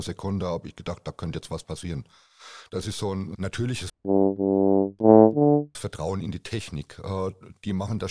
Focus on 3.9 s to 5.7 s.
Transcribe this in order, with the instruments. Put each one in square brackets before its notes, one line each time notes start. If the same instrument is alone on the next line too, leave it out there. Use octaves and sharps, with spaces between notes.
[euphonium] G2
G2
A2
D3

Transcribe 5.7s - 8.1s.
Vertrauen in die Technik. Äh, die machen das